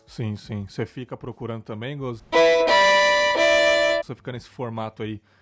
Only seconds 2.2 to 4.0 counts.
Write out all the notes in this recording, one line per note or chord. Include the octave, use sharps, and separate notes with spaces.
E4 B4
D5 B5
E4 D5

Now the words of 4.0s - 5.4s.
Você fica nesse formato aí,